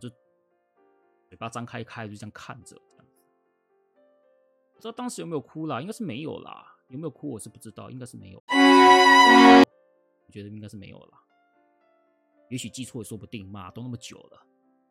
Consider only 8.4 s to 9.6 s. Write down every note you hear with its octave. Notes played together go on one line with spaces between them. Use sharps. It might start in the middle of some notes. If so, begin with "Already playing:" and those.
C#4 F#4 B5
A#3 C#4 F#4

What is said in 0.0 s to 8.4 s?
就嘴巴张开开，就这样看着这样子。不知道当时有没有哭啦？应该是没有啦。有没有哭？我是不知道，应该是没有。